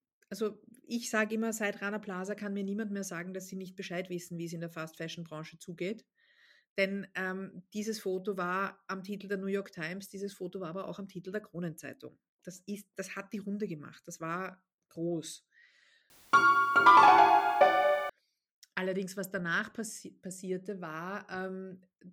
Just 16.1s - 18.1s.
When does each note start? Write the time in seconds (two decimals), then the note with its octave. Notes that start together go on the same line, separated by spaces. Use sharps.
16.33 C#6 F6
16.76 C#6 F6
16.86 B5 D6
16.97 A5 C#6
17.03 G#5
17.07 F#5 A5
17.18 F5 G#5
17.61 D5 F#5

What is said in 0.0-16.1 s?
Also ich sage immer, seit Rana Plaza kann mir niemand mehr sagen, dass sie nicht Bescheid wissen, wie es in der Fast-Fashion-Branche zugeht. Denn ähm, dieses Foto war am Titel der New York Times, dieses Foto war aber auch am Titel der Kronenzeitung. Das, ist, das hat die Runde gemacht, das war groß.